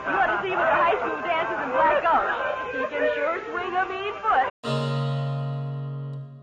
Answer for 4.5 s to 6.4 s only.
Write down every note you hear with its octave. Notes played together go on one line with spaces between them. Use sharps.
A#2 C#3 G#3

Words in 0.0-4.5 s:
You ought to see him at the high school dances in Black Gulch. Oh, he can sure swing a mean foot.